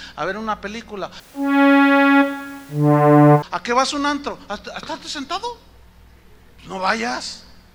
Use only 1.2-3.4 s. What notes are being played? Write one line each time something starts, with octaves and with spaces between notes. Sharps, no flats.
C#4
D3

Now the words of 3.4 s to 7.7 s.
¿A qué vas a un antro? ¿A, estarte sentado? Pues no vayas.